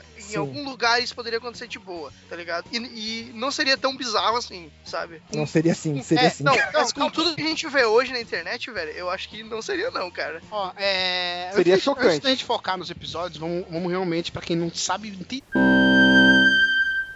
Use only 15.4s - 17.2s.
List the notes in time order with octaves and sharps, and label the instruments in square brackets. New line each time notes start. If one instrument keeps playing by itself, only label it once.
[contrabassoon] C2 [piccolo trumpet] G6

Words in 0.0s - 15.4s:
em Sim. algum lugar isso poderia acontecer de boa, tá ligado? E, e não seria tão bizarro assim, sabe? Não seria assim, seria É, assim. não, mas com tudo que a gente vê hoje na internet, velho, eu acho que não seria não, cara. Ó, é... Seria antes, chocante. Antes da gente focar nos episódios, vamos, vamos realmente, pra quem não sabe, não tem